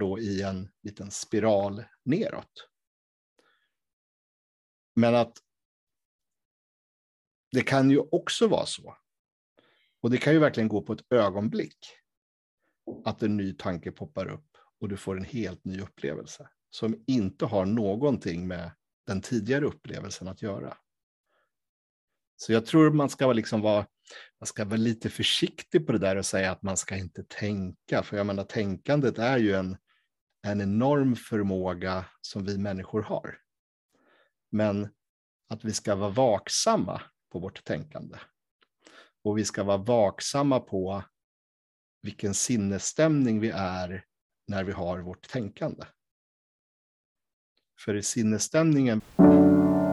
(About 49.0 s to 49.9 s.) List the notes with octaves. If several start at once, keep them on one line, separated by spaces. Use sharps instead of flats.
F#2 D3 A3 D4